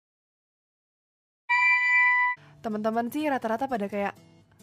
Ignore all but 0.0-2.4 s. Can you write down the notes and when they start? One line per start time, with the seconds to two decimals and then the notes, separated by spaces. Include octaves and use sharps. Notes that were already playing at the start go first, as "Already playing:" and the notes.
1.50 B5 D7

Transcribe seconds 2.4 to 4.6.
teman-teman sih rata-rata pada kayak